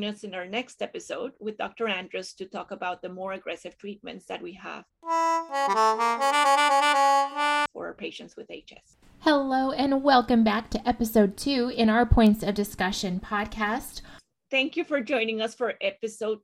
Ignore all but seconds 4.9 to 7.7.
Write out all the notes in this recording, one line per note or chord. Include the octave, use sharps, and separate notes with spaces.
E4
C#4
G3
A3
A#3
C#4
D4
C#4
D4
C#4
D4
C#4
D4